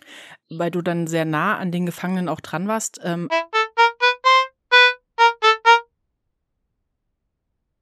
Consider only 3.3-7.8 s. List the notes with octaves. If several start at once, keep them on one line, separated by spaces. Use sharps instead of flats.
E4
A4
A#4
B4
C5
B4
A#4
A4
A#4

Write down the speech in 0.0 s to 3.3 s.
Weil du dann sehr nah an den Gefangenen auch dran warst, ähm,